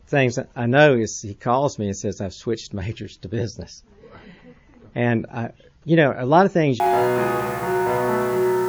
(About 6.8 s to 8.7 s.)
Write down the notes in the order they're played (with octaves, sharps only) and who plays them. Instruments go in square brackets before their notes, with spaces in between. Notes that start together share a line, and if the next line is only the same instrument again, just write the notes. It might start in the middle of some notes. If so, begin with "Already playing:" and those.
Already playing: [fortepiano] F#3 [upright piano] F5 G#5
[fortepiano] B2
C#2
C#2
F#3
B2
A3
F#3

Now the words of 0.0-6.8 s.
things I know is he calls me and says, I've switched majors to business. And I, you know, a lot of things